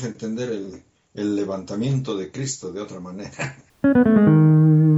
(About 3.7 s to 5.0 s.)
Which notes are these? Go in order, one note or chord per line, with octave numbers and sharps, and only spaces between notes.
C#4
B3
A3
G#3
D#3